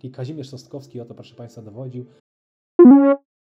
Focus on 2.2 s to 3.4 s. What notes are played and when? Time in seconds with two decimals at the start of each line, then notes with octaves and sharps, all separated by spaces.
2.79 F4
2.85 B3
2.91 C#4